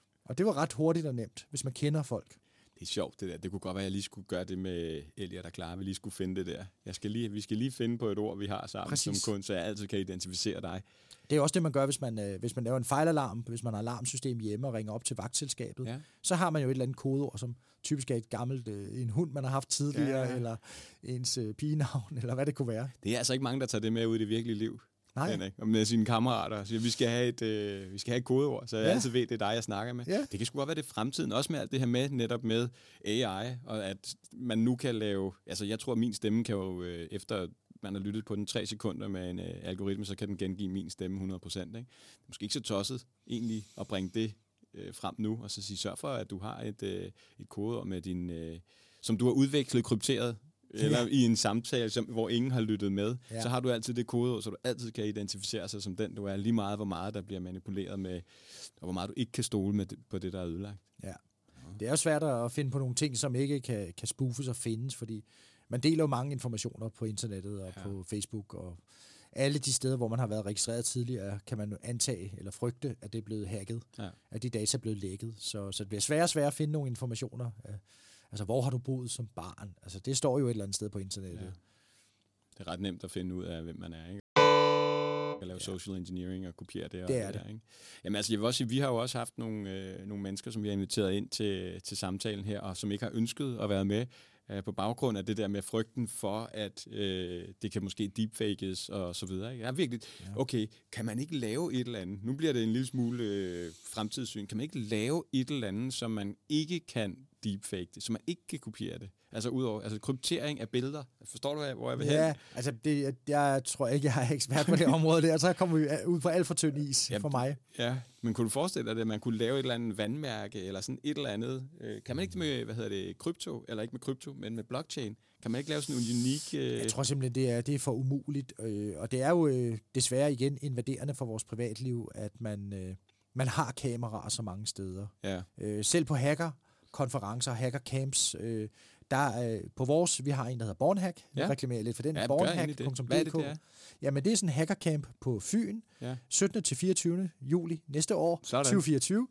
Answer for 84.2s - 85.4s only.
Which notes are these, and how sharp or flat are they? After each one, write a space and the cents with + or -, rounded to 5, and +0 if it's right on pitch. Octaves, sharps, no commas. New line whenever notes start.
D3 +0 B4 +15